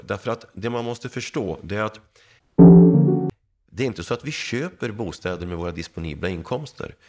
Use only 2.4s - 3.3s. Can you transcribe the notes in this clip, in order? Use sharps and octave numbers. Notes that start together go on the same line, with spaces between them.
D#3 F3 C#4 D4 G4 A4
D3 A#3
F#4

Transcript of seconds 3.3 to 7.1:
det är inte så att vi köper bostäder med våra disponibla inkomster.